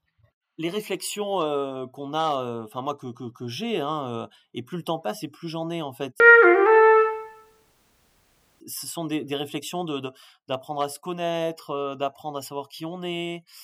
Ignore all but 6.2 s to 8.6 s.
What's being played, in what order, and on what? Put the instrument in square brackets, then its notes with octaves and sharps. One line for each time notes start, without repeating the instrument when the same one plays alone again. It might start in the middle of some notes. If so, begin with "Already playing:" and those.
Already playing: [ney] A#4
F4
G4
A4